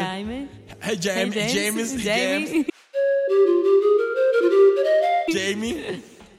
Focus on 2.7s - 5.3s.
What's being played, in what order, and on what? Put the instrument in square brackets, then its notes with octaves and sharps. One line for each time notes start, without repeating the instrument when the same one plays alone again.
[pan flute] C#5
G4
F4
G4
G#4
A#4
C5
A#4
F4
G4
C#5
D#5
F5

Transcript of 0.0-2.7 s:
Jaime. Hey, James, James, James, Jamie.